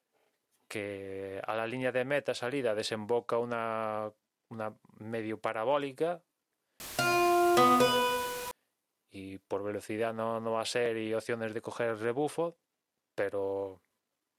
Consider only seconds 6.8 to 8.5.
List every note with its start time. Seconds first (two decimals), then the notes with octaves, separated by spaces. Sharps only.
6.99 F4
7.57 B3
7.80 B4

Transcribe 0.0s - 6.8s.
que a la línea de meta salida desemboca una, una medio parabólica